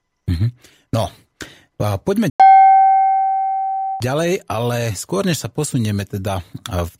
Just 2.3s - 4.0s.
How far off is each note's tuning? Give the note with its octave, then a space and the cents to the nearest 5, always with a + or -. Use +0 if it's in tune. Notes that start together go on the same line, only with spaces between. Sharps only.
G5 -25